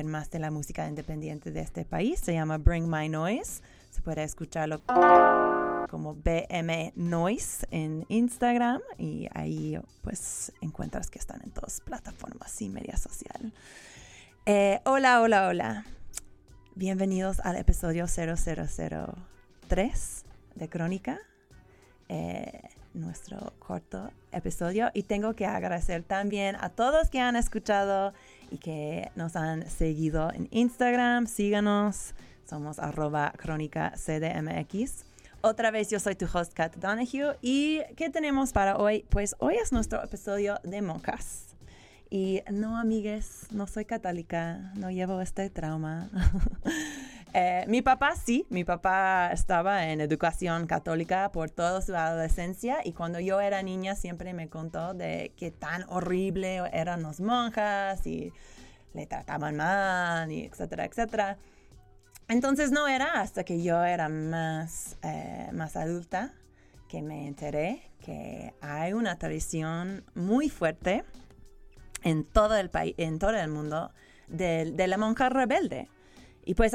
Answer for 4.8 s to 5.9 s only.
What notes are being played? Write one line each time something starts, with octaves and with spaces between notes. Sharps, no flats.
B3
F3
D4
F3
G#3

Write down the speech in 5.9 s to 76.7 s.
como BM Noise en Instagram y ahí pues encuentras que están en todas plataformas y media social. Eh, hola, hola, hola. Bienvenidos al episodio 0003 de Crónica. Eh, nuestro corto episodio y tengo que agradecer también a todos que han escuchado y que nos han seguido en Instagram. Síganos, somos arroba crónica. Otra vez yo soy tu host Kat Donahue y ¿qué tenemos para hoy? Pues hoy es nuestro episodio de monjas. Y no, amigues, no soy católica, no llevo este trauma. Eh, mi papá sí, mi papá estaba en educación católica por toda su adolescencia y cuando yo era niña siempre me contó de qué tan horrible eran las monjas y le trataban mal y etcétera, etcétera. Entonces no era hasta que yo era más, eh, más adulta que me enteré que hay una tradición muy fuerte en todo el país, en todo el mundo, de, de la monja rebelde. Y pues